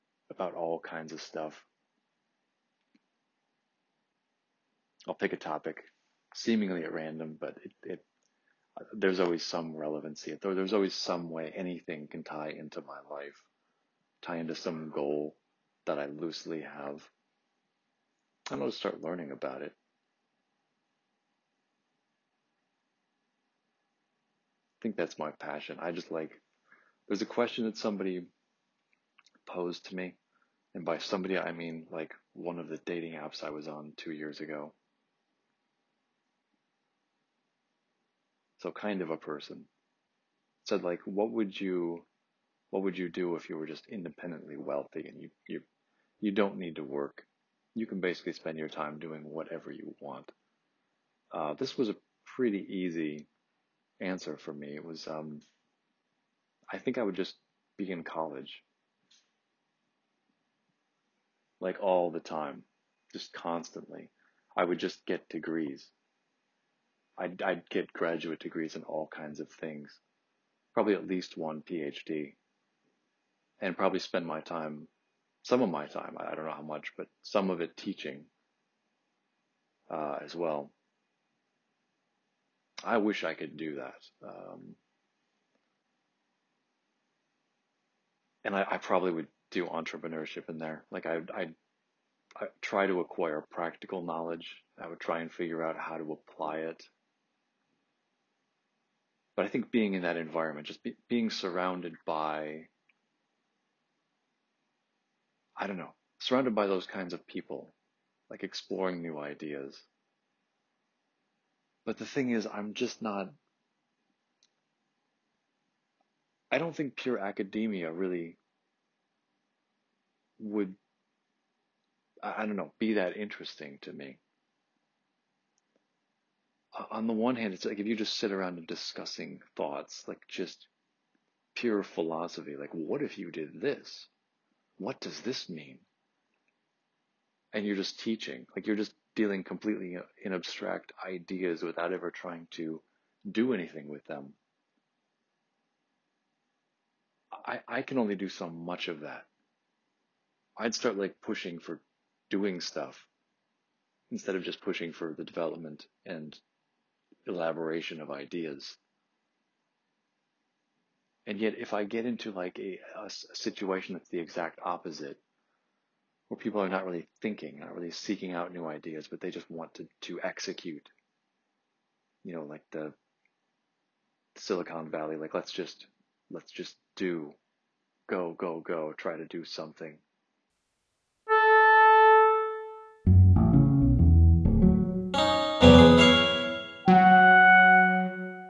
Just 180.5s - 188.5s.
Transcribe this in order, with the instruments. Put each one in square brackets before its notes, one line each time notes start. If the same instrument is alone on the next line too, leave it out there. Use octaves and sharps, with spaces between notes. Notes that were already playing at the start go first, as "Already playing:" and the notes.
[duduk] A4
[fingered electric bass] F#2
A1
C#3
B1
E2
D1
F#3
[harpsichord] C#4 D#4
E2 C3 F#3 B3 G4 G#5
B3 G#4
E4 C#5 E5 F5 C#6
[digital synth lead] F#3 [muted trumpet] F#5